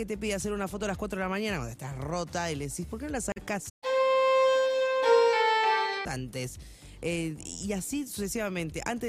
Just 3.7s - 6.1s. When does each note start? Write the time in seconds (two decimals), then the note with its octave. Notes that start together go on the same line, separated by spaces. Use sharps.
3.84 C5
5.03 A#4
5.33 A4
5.64 G4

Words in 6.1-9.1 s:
antes? Eh, y así sucesivamente. Antes